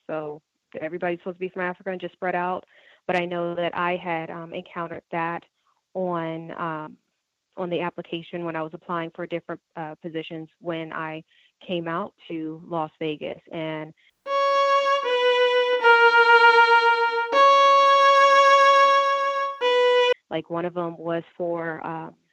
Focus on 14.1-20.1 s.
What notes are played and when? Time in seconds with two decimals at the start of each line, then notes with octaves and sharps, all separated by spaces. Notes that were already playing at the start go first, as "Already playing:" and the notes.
14.28 C#5
15.05 B4
15.81 A#4
17.33 C#5
19.61 B4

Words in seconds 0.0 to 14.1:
So everybody's supposed to be from Africa and just spread out. But I know that I had um, encountered that on um, on the application when I was applying for different uh, positions when I came out to Las Vegas, and